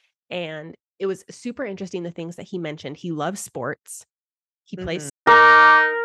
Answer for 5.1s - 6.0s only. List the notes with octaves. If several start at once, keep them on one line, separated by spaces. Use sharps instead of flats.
D#4 A#4 D6